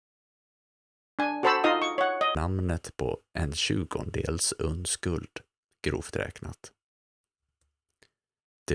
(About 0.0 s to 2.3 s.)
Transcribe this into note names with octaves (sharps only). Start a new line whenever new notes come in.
D4 G#5
F#4 A4 C5 A5 B5 E6
D#4 F4 D#5 F5 D#6
C#6
C#5 F#5
D#5